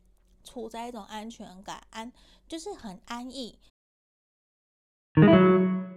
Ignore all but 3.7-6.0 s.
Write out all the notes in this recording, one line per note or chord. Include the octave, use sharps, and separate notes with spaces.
D#3
G#3
E4
F#3